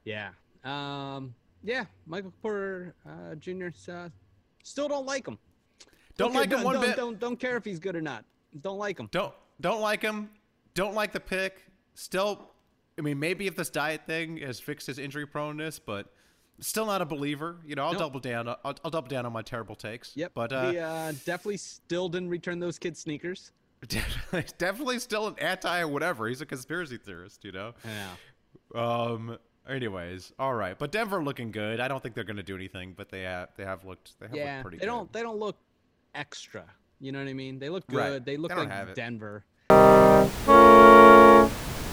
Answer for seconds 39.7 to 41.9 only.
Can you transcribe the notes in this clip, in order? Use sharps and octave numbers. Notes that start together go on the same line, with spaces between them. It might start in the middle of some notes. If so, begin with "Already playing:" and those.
Already playing: C3 D#3 G3
A3 C#4 F4 A#4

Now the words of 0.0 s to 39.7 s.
Yeah. Um. Yeah. Michael Porter uh, Jr. Uh, still don't like him. Don't Okay, like him don't, one don't, bit. Don't don't care if he's good or not. Don't like him. Don't don't like him. Don't like the pick. Still, I mean, maybe if this diet thing has fixed his injury proneness, but still not a believer. You know, I'll Nope. double down. I'll, I'll double down on my terrible takes. Yep. But uh, he uh, definitely still didn't return those kids' sneakers. definitely, definitely still an anti whatever. He's a conspiracy theorist. You know. Yeah. Um. Anyways, all right. But Denver looking good. I don't think they're going to do anything, but they have they have looked they have Yeah. looked pretty They good. don't. They don't look extra. You know what I mean? They look good. Right. They look They like. Denver,